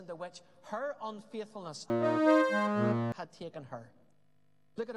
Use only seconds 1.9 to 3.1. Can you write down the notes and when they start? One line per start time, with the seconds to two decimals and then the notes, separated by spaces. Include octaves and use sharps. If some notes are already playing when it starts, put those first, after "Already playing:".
Already playing: A#2
2.01 D#4
2.26 C5
2.51 G#3
2.76 A#2